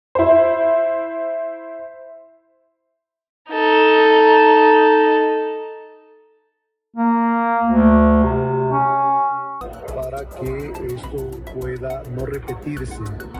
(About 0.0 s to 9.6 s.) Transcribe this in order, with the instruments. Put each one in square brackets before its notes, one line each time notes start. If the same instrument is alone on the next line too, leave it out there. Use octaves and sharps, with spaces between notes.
[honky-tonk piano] E4 C5
[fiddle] D#4 A4
[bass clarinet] A#3
D2
C3
C#4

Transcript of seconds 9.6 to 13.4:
para que esto pueda no repetirse,